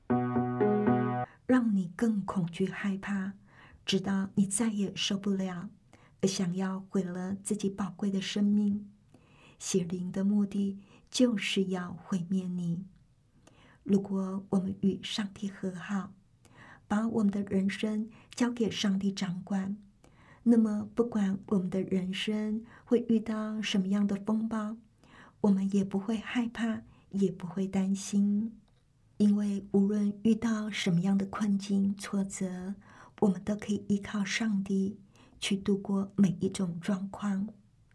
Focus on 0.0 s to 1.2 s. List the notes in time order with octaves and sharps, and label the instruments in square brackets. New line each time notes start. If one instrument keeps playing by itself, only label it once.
[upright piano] B2
B2
G#3
B2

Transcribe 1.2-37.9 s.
让你更恐惧、害怕，直到你再也受不了，而想要毁了自己宝贵的生命。邪灵的目的就是要毁灭你。如果我们与上帝和好，把我们的人生交给上帝掌管。那么，不管我们的人生会遇到什么样的风暴，我们也不会害怕，也不会担心，因为无论遇到什么样的困境、挫折，我们都可以依靠上帝去度过每一种状况。